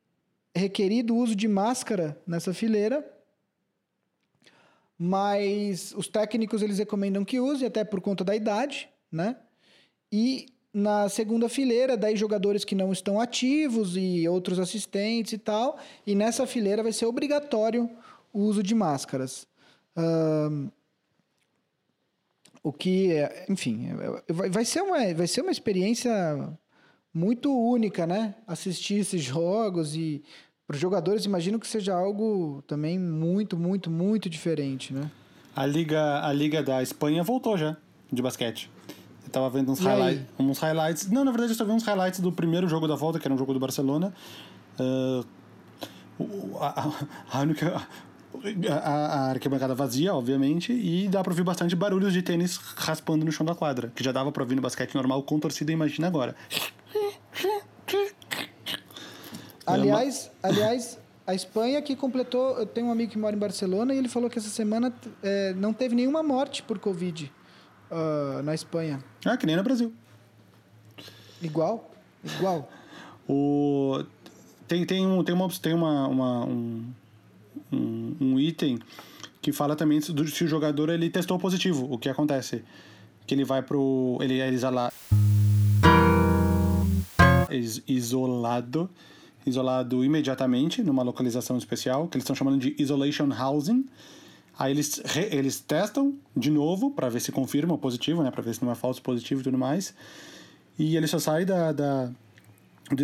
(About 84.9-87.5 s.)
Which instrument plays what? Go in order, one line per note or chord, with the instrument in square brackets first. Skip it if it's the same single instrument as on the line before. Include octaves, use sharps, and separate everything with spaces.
[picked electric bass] G#2
[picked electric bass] F2 G3 [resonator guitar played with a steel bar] B2 E3 A#4
[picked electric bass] F2 C3 [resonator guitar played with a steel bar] F3 C#5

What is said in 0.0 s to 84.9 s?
requerido o uso de máscara nessa fileira, mas os técnicos eles recomendam que use até por conta da idade, né? E na segunda fileira, daí jogadores que não estão ativos e outros assistentes e tal. E nessa fileira vai ser obrigatório o uso de máscaras. Um, o que, é, enfim, é, vai ser, uma, vai ser uma experiência muito única, né? Assistir esses jogos e para os jogadores imagino que seja algo também muito, muito, muito diferente, né? A liga, a liga da Espanha voltou já de basquete. Tava vendo uns, highlight, uns highlights. Não, na verdade eu só vi uns highlights do primeiro jogo da volta, que era um jogo do Barcelona. Uh, a, a, única. A, a, arquibancada vazia, obviamente, e dá pra ouvir bastante barulhos de tênis raspando no chão da quadra, que já dava pra ouvir no basquete normal com torcida, imagina agora. Aliás, aliás, a Espanha que completou. Eu tenho um amigo que mora em Barcelona e ele falou que essa semana é, não teve nenhuma morte por Covid uh, na Espanha. Ah, que nem no Brasil. Igual, igual. O... Tem, tem, um, tem, uma, tem uma, uma um, um, um, item que fala também se o jogador ele testou positivo, o que acontece? Que ele vai pro. Ele é